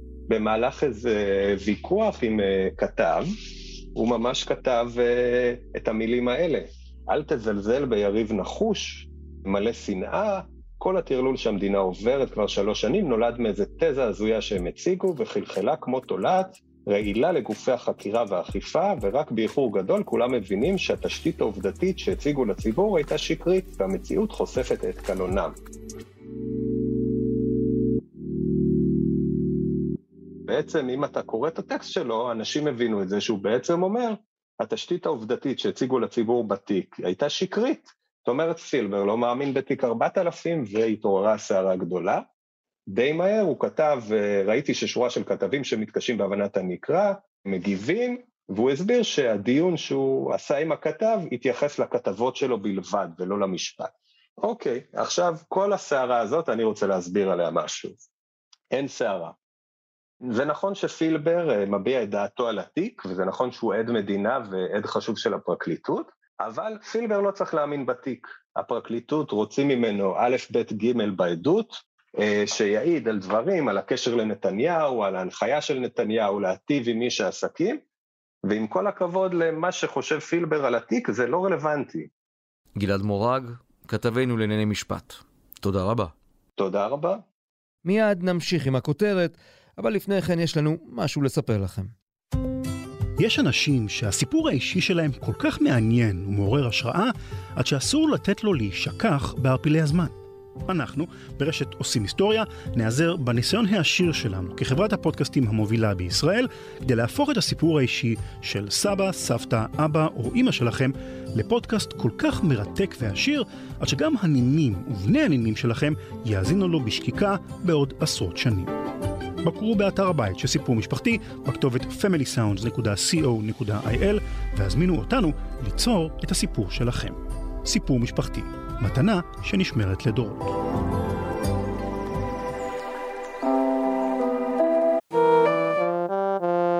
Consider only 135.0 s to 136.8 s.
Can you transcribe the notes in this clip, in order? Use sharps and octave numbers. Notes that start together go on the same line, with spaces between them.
E3 A#4
D5
F3
G3
F3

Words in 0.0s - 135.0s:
במהלך איזה ויכוח עם אה, כתב, הוא ממש כתב אה, את המילים האלה, אל תזלזל ביריב נחוש, מלא שנאה, כל הטרלול שהמדינה עוברת כבר שלוש שנים נולד מאיזה תזה הזויה שהם הציגו וחלחלה כמו תולעת רעילה לגופי החקירה והאכיפה, ורק באיחור גדול כולם מבינים שהתשתית העובדתית שהציגו לציבור הייתה שקרית, והמציאות חושפת את קלונם. בעצם אם אתה קורא את הטקסט שלו, אנשים הבינו את זה שהוא בעצם אומר, התשתית העובדתית שהציגו לציבור בתיק הייתה שקרית. זאת אומרת, סילבר לא מאמין בתיק 4000 והתעוררה סערה גדולה. די מהר הוא כתב, ראיתי ששורה של כתבים שמתקשים בהבנת הנקרא, מגיבים, והוא הסביר שהדיון שהוא עשה עם הכתב התייחס לכתבות שלו בלבד ולא למשפט. אוקיי, עכשיו כל הסערה הזאת אני רוצה להסביר עליה משהו. אין סערה. זה נכון שפילבר אה, מביע את דעתו על התיק, וזה נכון שהוא עד מדינה ועד חשוב של הפרקליטות, אבל פילבר לא צריך להאמין בתיק. הפרקליטות רוצים ממנו א', ב', ג' בעדות, אה, שיעיד על דברים, על הקשר לנתניהו, על ההנחיה של נתניהו להטיב עם איש העסקים, ועם כל הכבוד למה שחושב פילבר על התיק, זה לא רלוונטי. גלעד מורג, כתבנו לענייני משפט. תודה רבה. תודה רבה. מיד נמשיך עם הכותרת, אבל לפני כן יש לנו משהו לספר לכם. יש אנשים שהסיפור האישי שלהם כל כך מעניין ומעורר השראה, עד שאסור לתת לו להישכח בערפילי הזמן. אנחנו, ברשת עושים היסטוריה, נעזר בניסיון העשיר שלנו כחברת הפודקאסטים המובילה בישראל, כדי להפוך את הסיפור האישי של סבא, סבתא, אבא או אימא שלכם לפודקאסט כל כך מרתק ועשיר, עד שגם הנינים ובני הנינים שלכם יאזינו לו בשקיקה בעוד עשרות שנים. בקרו באתר הבית של סיפור משפחתי בכתובת familysounds.co.il והזמינו אותנו ליצור את הסיפור שלכם. סיפור משפחתי, מתנה שנשמרת לדורות.